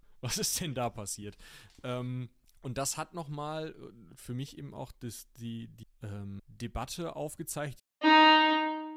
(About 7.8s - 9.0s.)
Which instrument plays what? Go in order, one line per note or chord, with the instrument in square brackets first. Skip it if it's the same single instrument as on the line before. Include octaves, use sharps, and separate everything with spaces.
[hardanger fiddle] D#4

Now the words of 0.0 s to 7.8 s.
was ist denn da passiert? Ähm, und das hat nochmal äh, für mich eben auch das, die, die ähm, Debatte aufgezeigt,